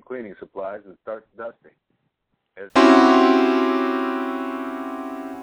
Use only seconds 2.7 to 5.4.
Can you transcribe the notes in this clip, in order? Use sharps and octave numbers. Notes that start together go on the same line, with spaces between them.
C4 C#4 E4 F#4 G4 C6